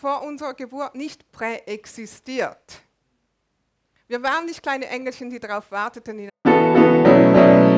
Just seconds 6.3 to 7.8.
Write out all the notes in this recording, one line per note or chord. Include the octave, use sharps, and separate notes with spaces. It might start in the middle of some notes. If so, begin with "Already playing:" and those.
E3 B3 F#4 A4
E3 B3 F#4 A4
B2 F#3 A3 C#4 E4
B2 F#3 A3 C#4 E4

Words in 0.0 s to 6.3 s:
vor unserer Geburt nicht präexistiert. Wir waren nicht kleine Engelchen, die darauf warteten, in